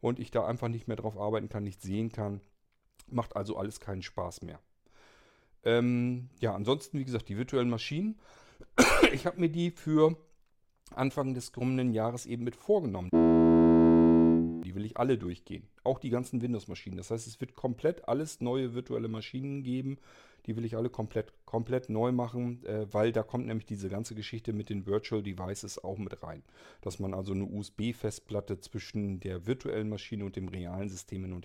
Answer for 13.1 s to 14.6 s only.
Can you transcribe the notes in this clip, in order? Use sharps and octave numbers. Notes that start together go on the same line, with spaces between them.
E2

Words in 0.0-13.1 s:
und ich da einfach nicht mehr drauf arbeiten kann, nicht sehen kann. Macht also alles keinen Spaß mehr. Ähm, ja, ansonsten, wie gesagt, die virtuellen Maschinen. ich habe mir die für Anfang des kommenden Jahres eben mit vorgenommen.